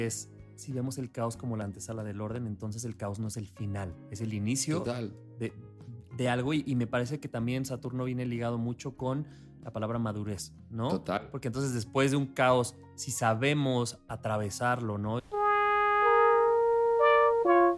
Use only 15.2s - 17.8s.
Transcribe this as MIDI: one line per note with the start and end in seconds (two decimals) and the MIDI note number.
15.34 16.62 68
16.04 17.43 70
16.99 17.28 74
17.45 17.71 65
17.45 17.70 73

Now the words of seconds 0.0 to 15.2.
es: si vemos el caos como la antesala del orden, entonces el caos no es el final, es el inicio de, de, algo. Y, y me parece que también Saturno viene ligado mucho con la palabra madurez, ¿no? Total. Porque entonces después de un caos, si sabemos atravesarlo, ¿no?